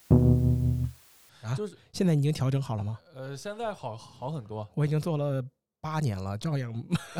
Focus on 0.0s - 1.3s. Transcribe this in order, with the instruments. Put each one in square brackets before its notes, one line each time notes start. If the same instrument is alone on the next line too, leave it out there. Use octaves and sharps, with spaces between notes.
[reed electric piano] D#2 B2